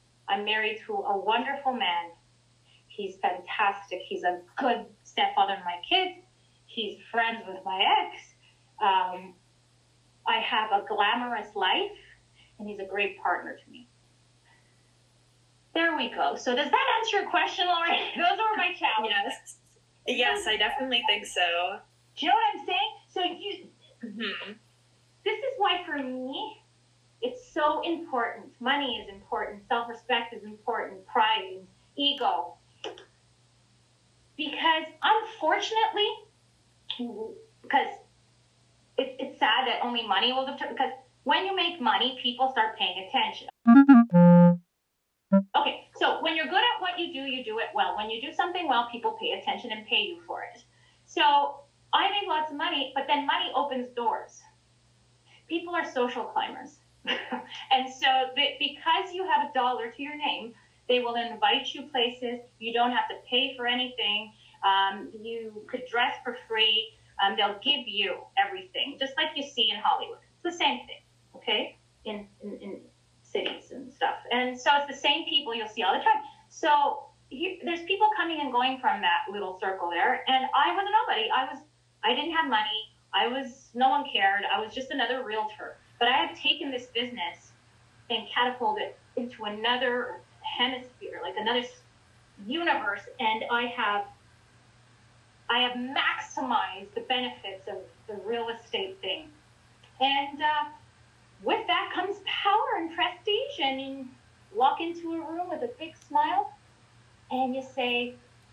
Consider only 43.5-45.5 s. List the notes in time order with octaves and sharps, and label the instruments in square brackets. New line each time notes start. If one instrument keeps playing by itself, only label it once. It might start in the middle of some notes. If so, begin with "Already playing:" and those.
[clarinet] A#3
C#4
C#4
A#3
F3
G3